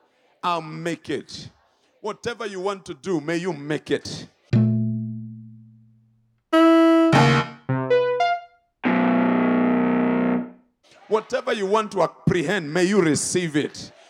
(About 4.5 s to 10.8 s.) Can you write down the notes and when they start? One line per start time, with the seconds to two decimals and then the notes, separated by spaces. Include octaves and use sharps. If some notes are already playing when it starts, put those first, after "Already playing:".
4.53 A#2 A3
6.53 E4
7.12 A1 D#2 C#3
7.69 C3
7.90 B4
8.20 F5
8.85 F#2 B2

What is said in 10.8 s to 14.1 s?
Whatever you want to apprehend, may you receive it.